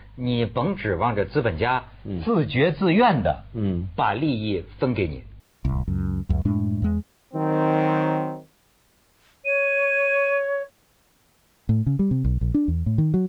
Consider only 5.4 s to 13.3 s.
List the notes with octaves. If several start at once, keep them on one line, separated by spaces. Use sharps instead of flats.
D1 C2
C#2 F#2
C#2 F#2
F#2 A2 G#3 D4
E2 G#3
D#3 F#3 C4
C#5 D#7
A2
C#3
G3
C3
B1
A#1
D4
E2
A2
D#3
F#3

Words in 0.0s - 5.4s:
你甭指望着资本家嗯自觉自愿的，嗯把利益分给你，